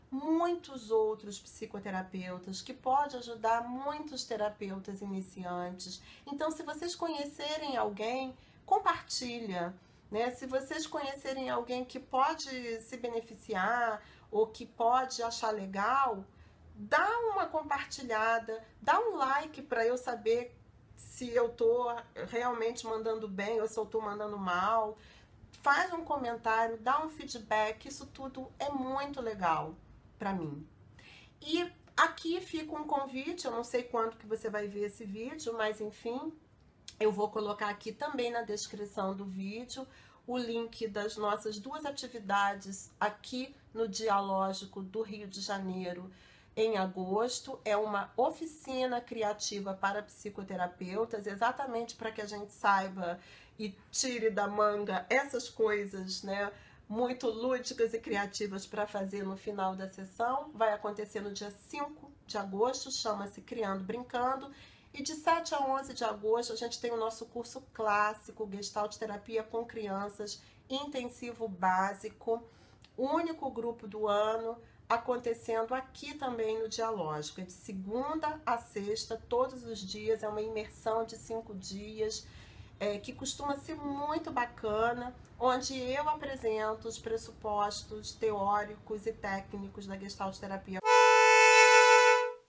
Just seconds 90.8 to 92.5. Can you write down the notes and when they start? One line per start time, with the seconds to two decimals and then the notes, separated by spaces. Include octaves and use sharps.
90.85 A4 B4